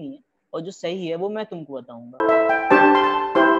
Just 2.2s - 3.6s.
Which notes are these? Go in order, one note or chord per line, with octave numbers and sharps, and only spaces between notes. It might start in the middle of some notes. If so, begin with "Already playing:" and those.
Already playing: E4 A4 C5
E5
G5
D4 G4 C5 A5
C6
A5
E4 G4 C5 C6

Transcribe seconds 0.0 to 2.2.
नहीं है और जो सही है वो मैं तुमको बताऊँगा।